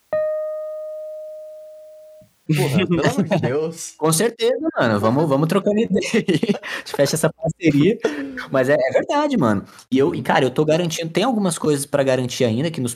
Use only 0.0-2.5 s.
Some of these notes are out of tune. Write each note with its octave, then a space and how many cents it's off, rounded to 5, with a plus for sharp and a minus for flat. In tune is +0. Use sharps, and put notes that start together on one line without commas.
D#5 -10